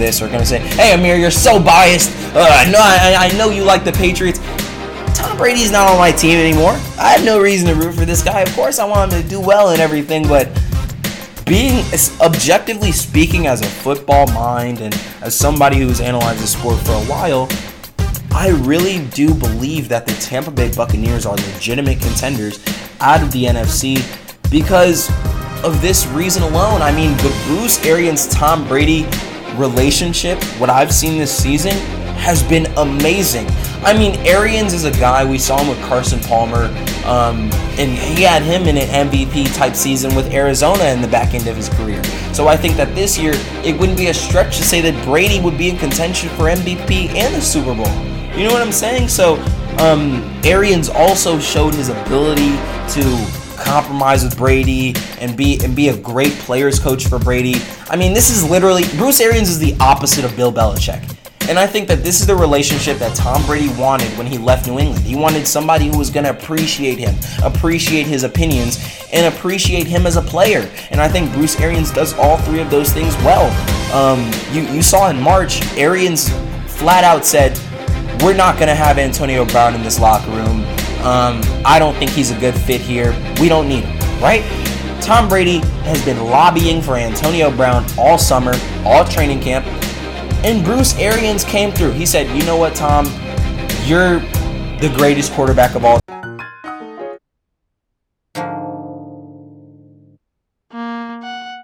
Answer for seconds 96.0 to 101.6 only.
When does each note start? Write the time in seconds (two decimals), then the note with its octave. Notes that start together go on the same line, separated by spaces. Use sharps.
96.08 F#3 G#5
96.23 A#2 F#6
96.39 C6 F6 G#6 A6 D#7
96.64 D#4 F#5 D#6
96.80 A3
96.97 F4 G#4 C#5
98.35 G#2 D3 F3 A#3
100.72 A#3
101.23 F#5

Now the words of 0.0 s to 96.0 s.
this, are going to say, "Hey, Amir, you're so biased. Uh, I know, I, I know you like the Patriots. Tom Brady's not on my team anymore. I have no reason to root for this guy. Of course, I want him to do well and everything, but being objectively speaking, as a football mind and as somebody who's analyzed the sport for a while, I really do believe that the Tampa Bay Buccaneers are legitimate contenders out of the NFC because of this reason alone. I mean, the Bruce Arians Tom Brady relationship, what I've seen this season, has been amazing. I mean, Arians is a guy we saw him with Carson Palmer, um, and he had him in an MVP type season with Arizona in the back end of his career. So I think that this year it wouldn't be a stretch to say that Brady would be in contention for MVP and the Super Bowl. You know what I'm saying? So um, Arians also showed his ability to compromise with Brady and be and be a great players coach for Brady. I mean, this is literally Bruce Arians is the opposite of Bill Belichick. And I think that this is the relationship that Tom Brady wanted when he left New England. He wanted somebody who was going to appreciate him, appreciate his opinions, and appreciate him as a player. And I think Bruce Arians does all three of those things well. Um, you, you saw in March, Arians flat out said, We're not going to have Antonio Brown in this locker room. Um, I don't think he's a good fit here. We don't need him, right? Tom Brady has been lobbying for Antonio Brown all summer, all training camp, and Bruce Arians came through. He said, You know what, Tom? You're the greatest quarterback of all